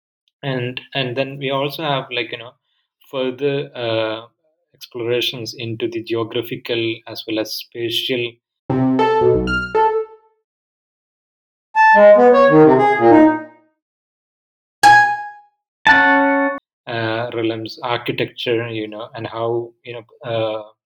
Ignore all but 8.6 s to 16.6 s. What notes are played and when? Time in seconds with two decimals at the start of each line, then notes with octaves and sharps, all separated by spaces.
8.70 C3
8.99 A4
9.21 B2
9.34 B1
9.47 F6
9.75 A4
11.76 A5
11.95 G#3
12.17 B3
12.34 C#5
12.49 D#3
12.63 C3
12.78 G#4
12.97 A#2
13.11 D#4
14.83 G#5
15.87 C#4 F#5 A5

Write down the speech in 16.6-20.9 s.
uh, realms, architecture, you know, and how you know. Uh,